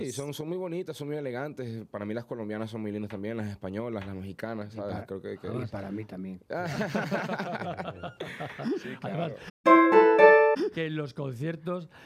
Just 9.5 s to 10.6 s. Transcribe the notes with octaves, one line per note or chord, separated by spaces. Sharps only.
E4 C5
A4 B4
A4 D5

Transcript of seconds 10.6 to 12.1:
que en los conciertos